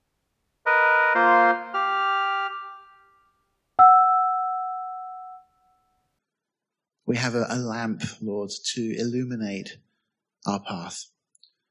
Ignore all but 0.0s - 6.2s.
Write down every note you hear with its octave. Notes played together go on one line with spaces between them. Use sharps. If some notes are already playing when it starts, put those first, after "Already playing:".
A#4 B4 D#5
A#3 F4 C5 C6
G4 F6
F#5 E6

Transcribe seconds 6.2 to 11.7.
We have a, a lamp, Lord, to illuminate our path.